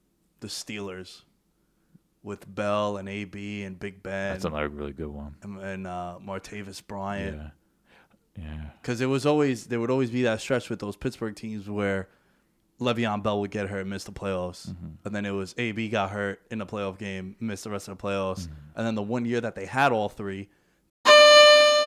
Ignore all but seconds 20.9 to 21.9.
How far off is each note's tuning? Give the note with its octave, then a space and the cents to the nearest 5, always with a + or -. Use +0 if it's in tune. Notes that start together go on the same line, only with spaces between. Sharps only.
D5 +25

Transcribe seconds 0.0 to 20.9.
The Steelers. With Bell and AB and Big Ben That's another really good one. and, and uh, Martavis Bryant. Yeah. Yeah. Because it was always there would always be that stretch with those Pittsburgh teams where Le'Veon Bell would get hurt and miss the playoffs, Mm-hmm. and then it was AB got hurt in the playoff game, missed the rest of the playoffs, Mm-hmm. and then the one year that they had all three,